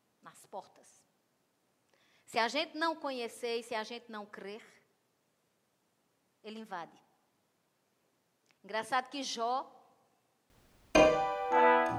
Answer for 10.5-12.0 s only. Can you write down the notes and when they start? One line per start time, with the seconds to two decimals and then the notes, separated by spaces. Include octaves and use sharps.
10.95 D#4 B4 C5 D5 G5
11.52 B3 E4 A5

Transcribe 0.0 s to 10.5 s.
nas portas. Se a gente não conhecer e se a gente não crer, ele invade. Engraçado que Jó,